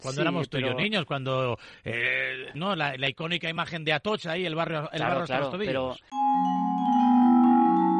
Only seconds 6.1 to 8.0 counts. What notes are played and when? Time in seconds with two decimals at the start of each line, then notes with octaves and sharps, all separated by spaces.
6.12 C4 G#5
6.34 F#3
6.45 F#5
6.56 A3
6.78 B3 G#5
6.86 G5
6.93 F#5
7.00 B3 G5
7.22 E4
7.44 C#4 G#5
7.65 F#3
7.77 A5